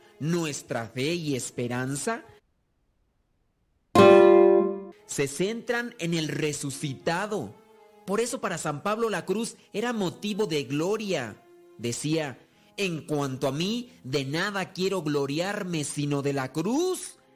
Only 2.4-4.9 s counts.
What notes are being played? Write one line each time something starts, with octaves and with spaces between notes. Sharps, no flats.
G3 F4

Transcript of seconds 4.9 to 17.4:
se centran en el resucitado. Por eso para San Pablo la cruz era motivo de gloria. Decía, en cuanto a mí, de nada quiero gloriarme sino de la cruz